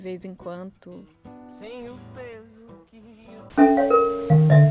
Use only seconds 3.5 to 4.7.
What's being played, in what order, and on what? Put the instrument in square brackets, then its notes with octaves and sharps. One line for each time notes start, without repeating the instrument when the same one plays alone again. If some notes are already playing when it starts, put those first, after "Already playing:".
[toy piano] C#4 A4 E5
C#5 F5
A#4
[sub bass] D#3 [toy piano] F5
[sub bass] D3 [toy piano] D#5 E5